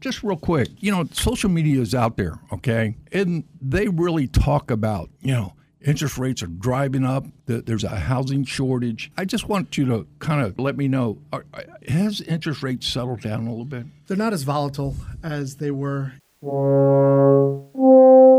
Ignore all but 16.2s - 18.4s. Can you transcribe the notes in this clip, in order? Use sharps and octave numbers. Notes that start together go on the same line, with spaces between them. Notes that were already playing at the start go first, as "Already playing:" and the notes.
C#3
C4